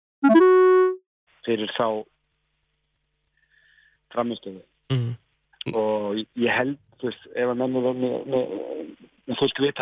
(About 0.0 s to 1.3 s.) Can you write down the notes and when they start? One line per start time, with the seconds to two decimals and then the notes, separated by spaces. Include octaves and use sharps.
0.24 C#4
0.29 A3
0.35 E4
0.40 F#4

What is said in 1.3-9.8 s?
fyrir þá framistöðu mm -hmm. og ég held þú veist, ef að menn er með, fullt vitt